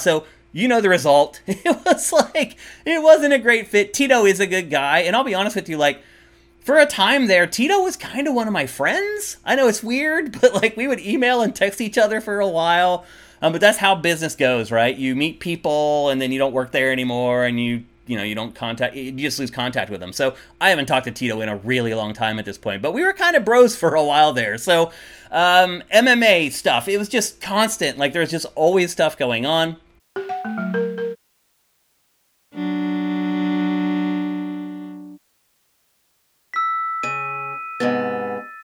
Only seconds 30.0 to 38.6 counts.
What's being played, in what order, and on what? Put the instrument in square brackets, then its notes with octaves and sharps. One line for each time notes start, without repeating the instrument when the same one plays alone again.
[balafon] G4
F#5
A3
F#3
A#4
A#4
[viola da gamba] F#3 D4
[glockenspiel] E6 B6
[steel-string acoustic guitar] C#3 [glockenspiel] D#7
[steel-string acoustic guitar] G#2 C3 B3 [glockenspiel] A6